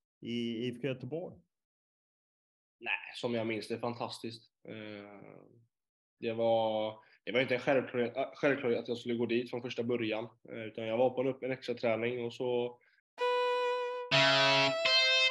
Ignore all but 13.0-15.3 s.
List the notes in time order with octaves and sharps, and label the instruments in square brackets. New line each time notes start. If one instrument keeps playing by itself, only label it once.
[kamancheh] B4
[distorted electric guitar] C#3 [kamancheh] E5
[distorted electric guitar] C5